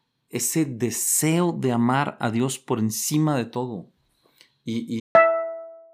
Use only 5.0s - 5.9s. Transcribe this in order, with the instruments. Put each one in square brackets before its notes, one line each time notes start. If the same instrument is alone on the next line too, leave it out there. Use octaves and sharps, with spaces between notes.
[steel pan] E5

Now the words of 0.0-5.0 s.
ese deseo de amar a Dios por encima de todo. Y,